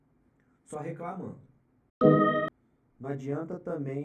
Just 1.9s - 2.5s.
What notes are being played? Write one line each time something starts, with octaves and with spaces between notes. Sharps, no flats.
D#3 G#3 B3 D#5